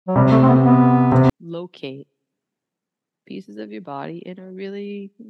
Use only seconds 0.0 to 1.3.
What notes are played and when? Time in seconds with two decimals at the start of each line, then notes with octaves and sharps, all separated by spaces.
0.08 F#3
0.16 C3 G3
0.31 A3
0.43 C4
0.48 B3
0.63 B3
1.12 C3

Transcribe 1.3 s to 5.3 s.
locate pieces of your body in a really